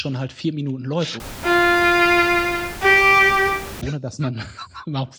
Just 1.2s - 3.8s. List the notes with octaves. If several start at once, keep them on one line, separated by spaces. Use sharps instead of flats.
F4
G4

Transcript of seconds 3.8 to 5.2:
ohne dass man überhaupt